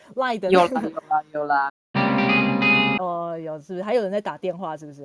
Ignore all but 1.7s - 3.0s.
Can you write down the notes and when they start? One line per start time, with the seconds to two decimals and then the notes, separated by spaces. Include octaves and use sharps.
1.95 C#2 C3 G3 A#3 G4
2.18 G4
2.29 G#4
2.62 G#4